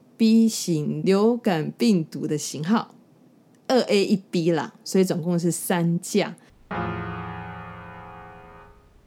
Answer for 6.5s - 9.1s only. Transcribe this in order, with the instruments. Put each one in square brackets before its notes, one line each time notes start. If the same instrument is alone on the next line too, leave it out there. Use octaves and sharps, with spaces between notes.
[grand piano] E2 A2 F3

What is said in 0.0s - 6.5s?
B 型流感病毒的型号，二 A 一 B 啦，所以总共是三价。